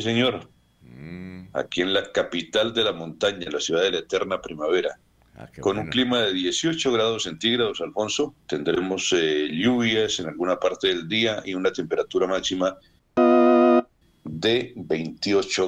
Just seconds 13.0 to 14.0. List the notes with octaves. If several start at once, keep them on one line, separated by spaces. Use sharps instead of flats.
B3 F4 D#5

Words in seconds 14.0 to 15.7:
de 28